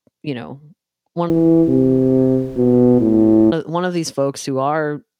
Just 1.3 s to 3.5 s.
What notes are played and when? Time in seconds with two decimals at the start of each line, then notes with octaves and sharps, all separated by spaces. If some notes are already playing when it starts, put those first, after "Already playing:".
Already playing: E3
1.68 C3
2.57 B2
3.01 A2